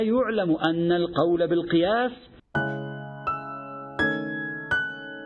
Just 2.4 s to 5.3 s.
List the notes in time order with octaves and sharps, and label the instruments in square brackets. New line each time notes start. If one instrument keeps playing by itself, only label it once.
[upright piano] C#3 G#3 C#4 E4 [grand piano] F#6
[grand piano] E6
[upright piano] D#3 A3 C#4 [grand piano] G#6
[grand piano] F#6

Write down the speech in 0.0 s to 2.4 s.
يعلم أن القول بالقياس